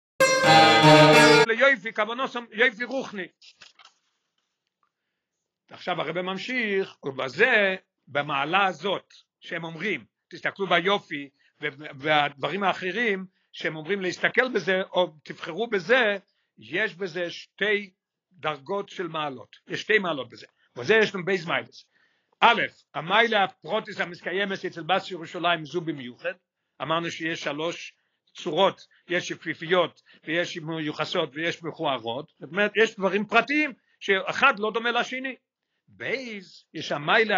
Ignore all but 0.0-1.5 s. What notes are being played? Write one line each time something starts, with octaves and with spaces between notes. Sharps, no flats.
C5
A2 D#3
D3 D#3
A#3 A4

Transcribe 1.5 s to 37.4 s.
ליויפי כוונוסם יויפי רוחני עכשיו הרב ממשיך ובזה במעלה הזאת שהם אומרים תסתכלו ביופי והדברים האחרים שהם אומרים להסתכל בזה או תבחרו בזה יש בזה שתי דרגות של מעלות, יש שתי מעלות בזה, וזה יש לנו בייס מיילס. א', המעלה הפרטית המתקיימת אצל בת ירושלים זו במיוחד, אמרנו שיש שלוש צורות, יש יפיפיות ויש מיוחסות ויש מכוערות, זאת אומרת יש דברים פרטיים שאחד לא דומה לשני. ב' יש המעלה